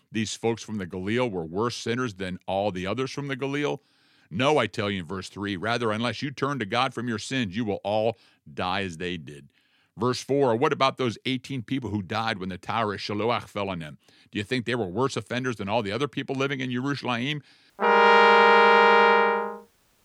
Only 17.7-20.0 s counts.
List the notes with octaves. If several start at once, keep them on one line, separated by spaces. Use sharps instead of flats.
G3 G#3 A#4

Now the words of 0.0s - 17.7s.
these folks from the Galilee were worse sinners than all the others from the Galilee? No, I tell you in verse 3. Rather, unless you turn to God from your sins, you will all die as they did. Verse 4 What about those 18 people who died when the tower of Shiloach fell on them? Do you think they were worse offenders than all the other people living in Jerusalem?